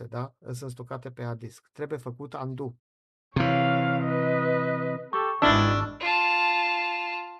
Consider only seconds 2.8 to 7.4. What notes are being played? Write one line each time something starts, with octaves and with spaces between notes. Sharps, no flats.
C3 E3 C#5 F5
B4 D#5
G4 A4 C#6
G#1 B2 D#3 G#3 D4 E4 E6
F4 A5